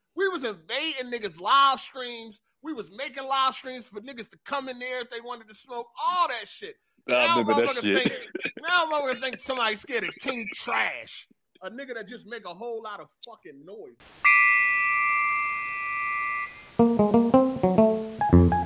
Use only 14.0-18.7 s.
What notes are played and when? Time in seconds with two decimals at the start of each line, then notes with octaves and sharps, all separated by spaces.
14.25 D6 B6 C7 D7 D#7
16.79 A#3
16.99 G#3
17.14 A#3
17.34 C4
17.63 F#3
17.78 A3
18.21 G#5
18.33 F2
18.52 G#5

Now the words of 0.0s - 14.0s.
We was invading niggas live streams. We was making live streams for niggas to come in there if they wanted to smoke. All that shit. Now I remember that motherfuckers shit. Think, now motherfuckers think somebody scared of King Trash. A nigga that just make a whole lot of fucking noise.